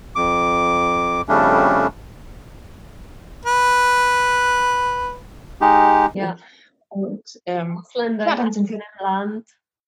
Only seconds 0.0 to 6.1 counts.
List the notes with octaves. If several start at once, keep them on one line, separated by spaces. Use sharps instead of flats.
F2 D6
F2 C#3 G3 A3 C#4 D4
B4
G#3 D#4 G4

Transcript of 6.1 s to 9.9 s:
Ja. Und ähm, Ausländer ja, dann sind wir Land.